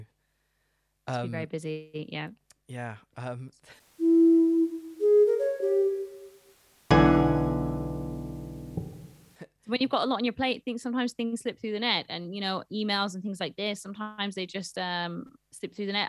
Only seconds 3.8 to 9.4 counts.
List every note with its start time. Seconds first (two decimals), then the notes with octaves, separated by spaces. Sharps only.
4.00 E4
5.00 G#4
5.27 A#4
5.39 C#5
5.61 G4
6.91 B1 D3 E3 F#5 G#5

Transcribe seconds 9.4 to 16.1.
when you've got a lot on your plate, things sometimes things slip through the net, and you know emails and things like this. Sometimes they just um slip through the net.